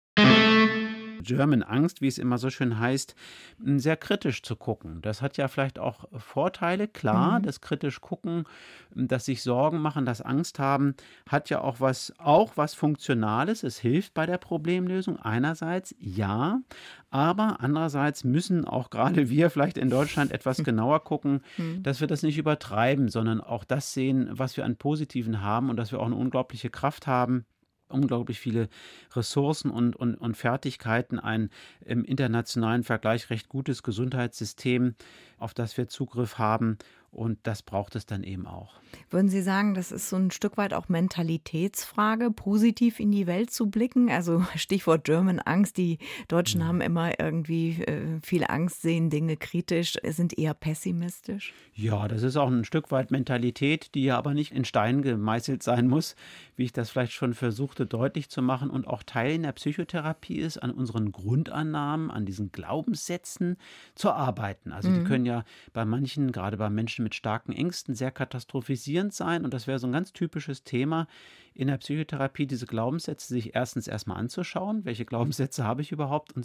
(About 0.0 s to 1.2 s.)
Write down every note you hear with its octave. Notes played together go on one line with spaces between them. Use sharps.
G#3
C3
A3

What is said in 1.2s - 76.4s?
German Angst, wie es immer so schön heißt, sehr kritisch zu gucken. Das hat ja vielleicht auch Vorteile, klar, mhm. das kritisch gucken, das sich Sorgen machen, das Angst haben, hat ja auch was, auch was Funktionales. Es hilft hilft bei der Problemlösung. Einerseits ja, aber andererseits müssen auch gerade wir vielleicht in Deutschland etwas genauer gucken, hm. dass wir das nicht übertreiben, sondern auch das sehen, was wir an Positiven haben und dass wir auch eine unglaubliche Kraft haben unglaublich viele Ressourcen und, und, und Fertigkeiten, ein im internationalen Vergleich recht gutes Gesundheitssystem, auf das wir Zugriff haben und das braucht es dann eben auch. Würden Sie sagen, das ist so ein Stück weit auch Mentalitätsfrage, positiv in die Welt zu blicken? Also Stichwort German Angst. Die Deutschen ja. haben immer irgendwie äh, viel Angst, sehen Dinge kritisch, sind eher pessimistisch. Ja, das ist auch ein Stück weit Mentalität, die ja aber nicht in Stein gemeißelt sein muss, wie ich das vielleicht schon versucht versuchte deutlich zu machen und auch Teil in der Psychotherapie ist, an unseren Grundannahmen, an diesen Glaubenssätzen zu arbeiten. Also die mhm. können ja bei manchen, gerade bei Menschen mit starken Ängsten, sehr katastrophisierend sein. Und das wäre so ein ganz typisches Thema in der Psychotherapie, diese Glaubenssätze sich erstens erstmal anzuschauen, welche Glaubenssätze habe ich überhaupt, und